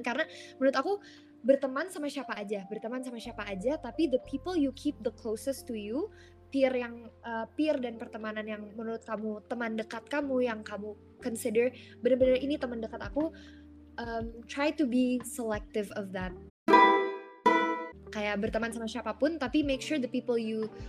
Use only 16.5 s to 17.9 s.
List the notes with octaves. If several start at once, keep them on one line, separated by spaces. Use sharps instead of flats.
E4 G4 B4
E4 B4